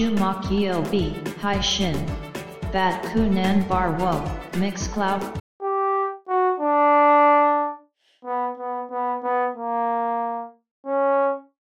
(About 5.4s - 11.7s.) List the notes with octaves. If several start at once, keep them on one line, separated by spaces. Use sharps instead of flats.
G4
F#4
D4
B3
B3
B3
B3
A#3
C#4